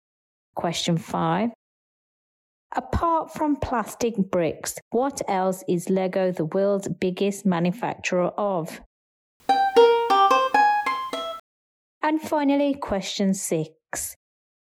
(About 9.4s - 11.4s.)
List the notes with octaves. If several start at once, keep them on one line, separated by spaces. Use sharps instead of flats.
G5
A#4
G4
C5
G#5
C6
E5